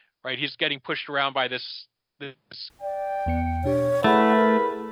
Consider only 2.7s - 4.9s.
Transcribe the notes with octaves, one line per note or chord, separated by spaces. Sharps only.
D5 G5
E2 B3 C#7
B2 D4 G4 C#5
A3 E4 G#4 B4 F#5 B5
A#4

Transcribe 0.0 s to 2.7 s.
right? He's getting pushed around by this this